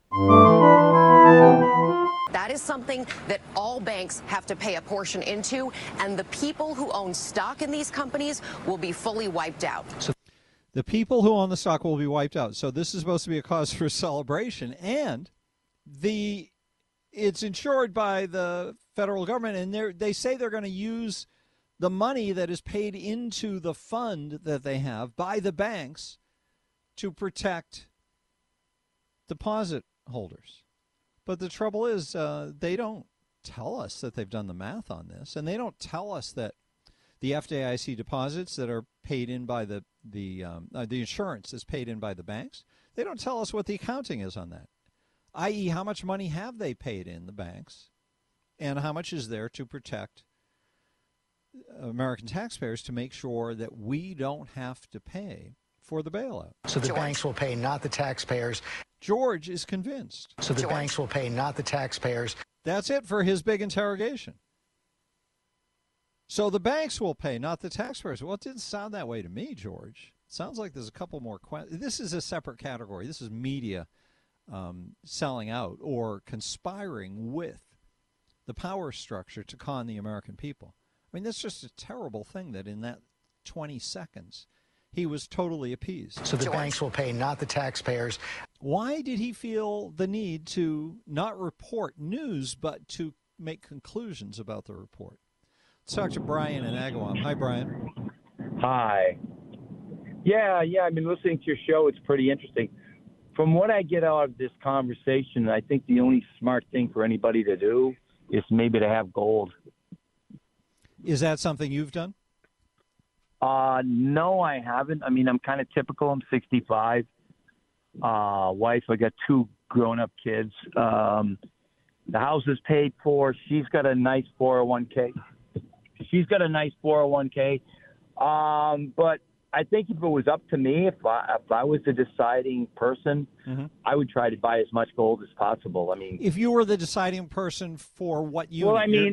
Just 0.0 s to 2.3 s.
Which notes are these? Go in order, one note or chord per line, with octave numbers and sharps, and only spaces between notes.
G2 C6
A3 D6
E3 C6
D4 B5
E3 C6
E4 C6
B3 B5
E3 A5
C3 G5
B3 B5
E3
C6
F4
C6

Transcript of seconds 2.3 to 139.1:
That is something that all banks have to pay a portion into, and the people who own stock in these companies will be fully wiped out. So the people who own the stock will be wiped out. So this is supposed to be a cause for celebration, and the it's insured by the federal government, and they say they're going to use the money that is paid into the fund that they have by the banks to protect deposit holders. But the trouble is, uh, they don't tell us that they've done the math on this, and they don't tell us that the FDIC deposits that are paid in by the the um, uh, the insurance is paid in by the banks. They don't tell us what the accounting is on that, i.e., how much money have they paid in the banks, and how much is there to protect American taxpayers to make sure that we don't have to pay for the bailout. So the George. banks will pay, not the taxpayers. George is convinced. So the George. banks will pay, not the taxpayers. That's it for his big interrogation. So the banks will pay, not the taxpayers. Well, it didn't sound that way to me, George. It sounds like there's a couple more questions. This is a separate category. This is media um, selling out or conspiring with the power structure to con the American people. I mean, that's just a terrible thing that in that 20 seconds, he was totally appeased. So the George. banks will pay, not the taxpayers. Why did he feel the need to not report news, but to make conclusions about the report? Let's talk to Brian in Agawam. Hi, Brian. Hi. Yeah, yeah, I've been listening to your show. It's pretty interesting. From what I get out of this conversation, I think the only smart thing for anybody to do is maybe to have gold. Is that something you've done? Uh, no, I haven't. I mean, I'm kind of typical. I'm 65. Uh, wife, I got two grown up kids. Um, the house is paid for. She's got a nice 401k. She's got a nice 401k. Um, but I think if it was up to me, if I, if I was the deciding person, mm-hmm. I would try to buy as much gold as possible. I mean, if you were the deciding person for what you, well, I mean, your,